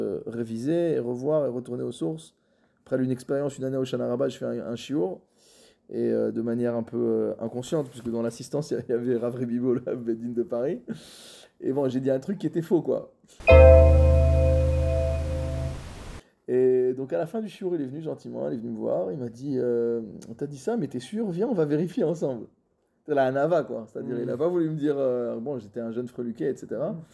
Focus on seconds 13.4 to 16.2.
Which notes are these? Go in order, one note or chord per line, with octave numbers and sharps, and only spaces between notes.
D#2 C3 C5 E5 D#7